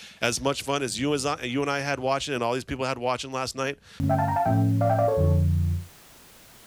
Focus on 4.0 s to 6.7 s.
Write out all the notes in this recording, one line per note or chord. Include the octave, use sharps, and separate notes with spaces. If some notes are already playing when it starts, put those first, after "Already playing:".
Already playing: G2 D3 A3 C#4
E5 G5
F5 A5
G5 A#5
F5 A5
A2 F3 A3 C#4 E5 G5
D5 F5
E5 G5
D5 F5
A4 C#5
F2 D3 F3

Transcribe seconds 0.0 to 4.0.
as much fun as you, as I, you and I had watching and all these people had watching last night,